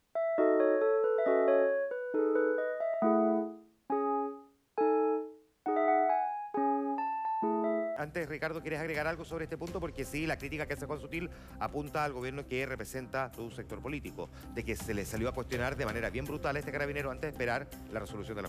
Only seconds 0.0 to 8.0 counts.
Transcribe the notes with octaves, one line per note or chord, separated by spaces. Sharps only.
E5
D#4 F#4 A4 D#5
C#5
A4
B4
E5
C#4 F#4 A4 D#5
C#5
B4
D#4 G#4 A4
B4
D#5
E5
E5
A3 E4 G#4 F#5
C#4 G#4 G#5
D#4 A4 G#5
D#4 G#4 F#5
E5
F#5
G#5
C#4 G#4 G#5
A5
A5
A3 E4 G#4
E5